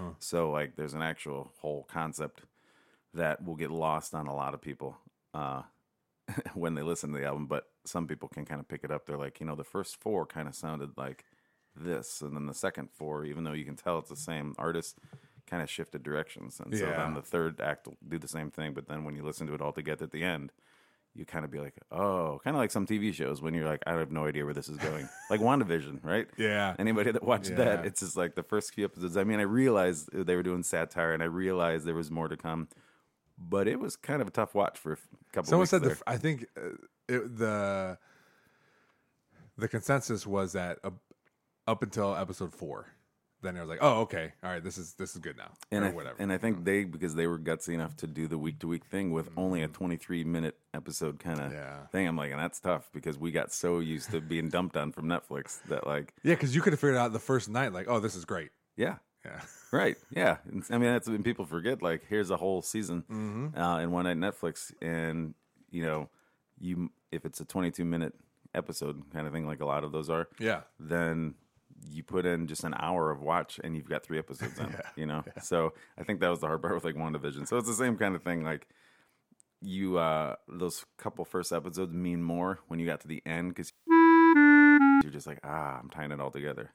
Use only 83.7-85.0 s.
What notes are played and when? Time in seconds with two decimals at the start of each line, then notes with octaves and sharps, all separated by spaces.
83.90 E4
84.35 D4
84.80 C#4